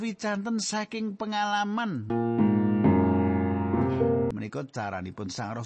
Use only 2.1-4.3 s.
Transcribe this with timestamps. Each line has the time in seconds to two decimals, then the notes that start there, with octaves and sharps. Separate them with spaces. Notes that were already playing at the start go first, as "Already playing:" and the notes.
Already playing: A#2
2.38 G#2
2.84 F#2
3.73 A#2
3.77 C3
4.00 A#3